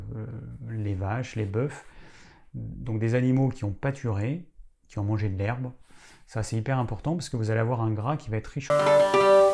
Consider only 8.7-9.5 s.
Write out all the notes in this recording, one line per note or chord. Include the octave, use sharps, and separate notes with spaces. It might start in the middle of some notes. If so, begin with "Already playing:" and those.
Already playing: D3
G3
A4
G3
G4
G3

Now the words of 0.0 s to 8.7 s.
euh, les vaches, les bœufs, donc des animaux qui ont pâturé, qui ont mangé de l'herbe. Ça c'est hyper important parce que vous allez avoir un gras qui va être riche